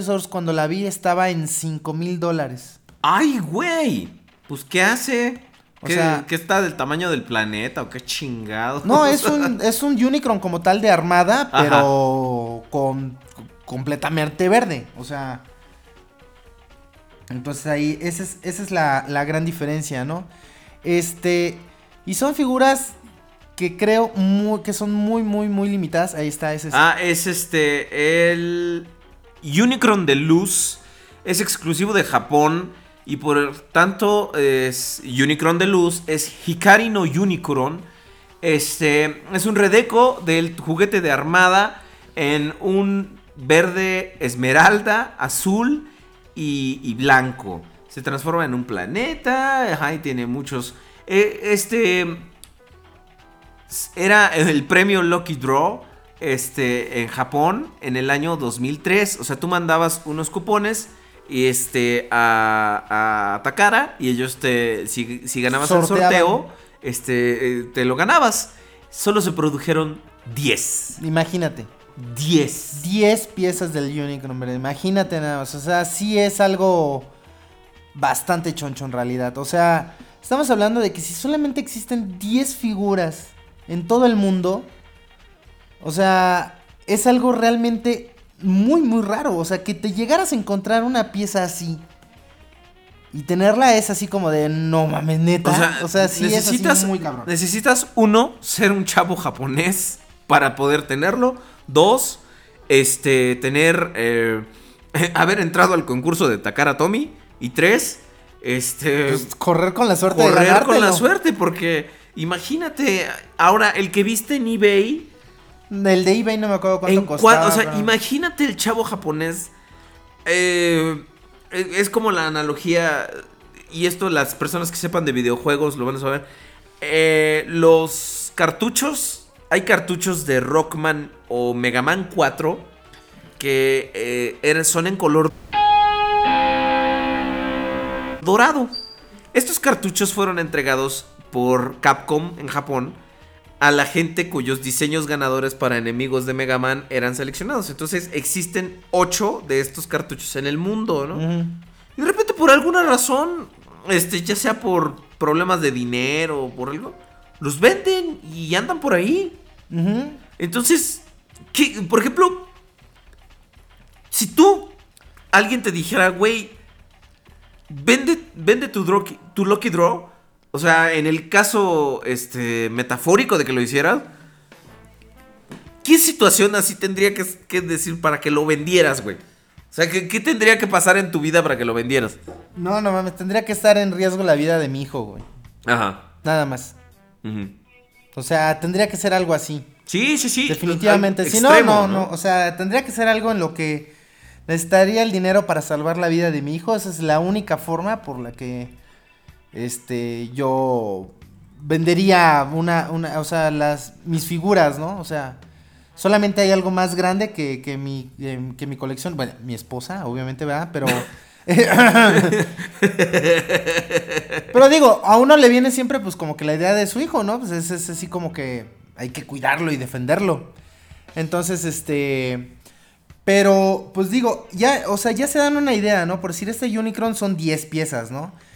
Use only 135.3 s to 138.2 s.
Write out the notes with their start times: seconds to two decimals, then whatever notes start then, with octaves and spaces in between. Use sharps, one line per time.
135.54 G#4 G#5
136.25 C4 E4